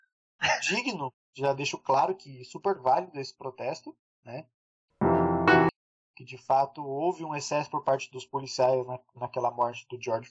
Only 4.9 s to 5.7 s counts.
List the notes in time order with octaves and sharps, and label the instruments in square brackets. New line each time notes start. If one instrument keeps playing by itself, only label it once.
[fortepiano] F2 C3 E3
C3 E3 F#4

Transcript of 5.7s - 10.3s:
Que de fato houve um excesso por parte dos policiais na, naquela morte do George